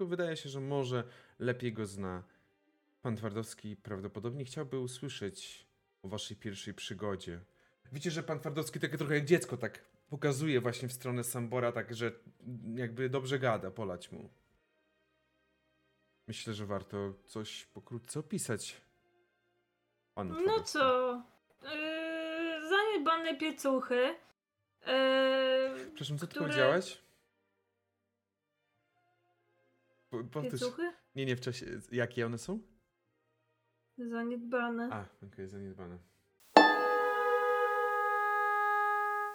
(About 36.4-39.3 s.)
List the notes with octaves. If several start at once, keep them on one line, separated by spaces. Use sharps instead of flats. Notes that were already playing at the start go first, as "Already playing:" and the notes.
G#4 B4 A5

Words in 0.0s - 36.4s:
wydaje się, że może lepiej go zna. Pan Twardowski prawdopodobnie chciałby usłyszeć o waszej pierwszej przygodzie. Widzicie, że pan Twardowski takie trochę jak dziecko tak pokazuje właśnie w stronę Sambora, tak że jakby dobrze gada, polać mu. Myślę, że warto coś pokrótce opisać. Panu No co? Yy, zaniedbane piecuchy. Yy, Przepraszam, co ty które- powiedziałeś? Po- powtórz. piecuchy? Nie, nie, w czasie. Jakie one są? Zaniedbane. A, okej, zaniedbane.